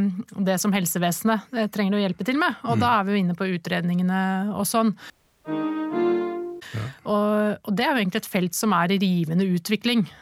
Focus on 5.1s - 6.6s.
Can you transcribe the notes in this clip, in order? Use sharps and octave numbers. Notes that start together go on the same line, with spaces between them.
D#3 G#3 D4 D#4
D3 G3 A#3 D4 F4